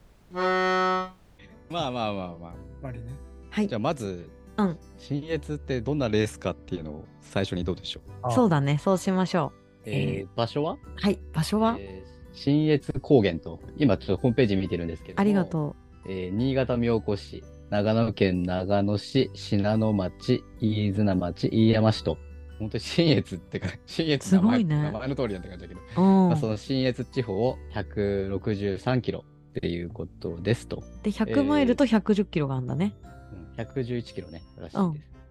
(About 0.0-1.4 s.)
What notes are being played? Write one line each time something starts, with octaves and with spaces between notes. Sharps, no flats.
F#3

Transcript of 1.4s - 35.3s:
まあまあまあまあ。やっぱりね。はい。じゃあまず、うん。新越ってどんなレースかっていうのを最初にどうでしょう？そうだね。そうしましょえー場所は、うはい。場所は、えー新越高原と、今ちょっとホームページ見てるんですけどもありがとえー新潟妙高市、長野県長野市、信濃町、飯綱町、飯山市と、本当に新越ってか、 新越名前すごいね。名前の通りなんて感じだけど、まあ、その新越地方を163キロっていうことですと。で100マイルと110キロがあるんだね、うん 111キロね、らしいです。